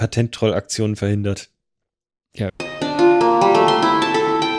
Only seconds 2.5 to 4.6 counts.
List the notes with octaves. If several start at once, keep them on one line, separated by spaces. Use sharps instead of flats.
D#5
D4
F4
A#3
G3
A3
C6
E4
A5
A4
G5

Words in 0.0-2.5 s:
Patentrollaktion verhindert. Ja,